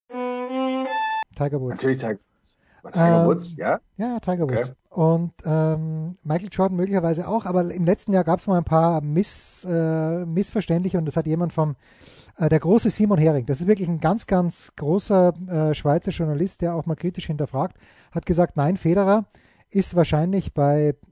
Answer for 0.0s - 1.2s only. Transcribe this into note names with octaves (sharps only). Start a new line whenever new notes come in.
B3
C4
A5